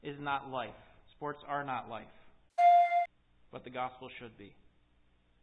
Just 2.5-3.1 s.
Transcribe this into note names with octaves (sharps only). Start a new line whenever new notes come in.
F5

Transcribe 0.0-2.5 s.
is not life. Sports are not life.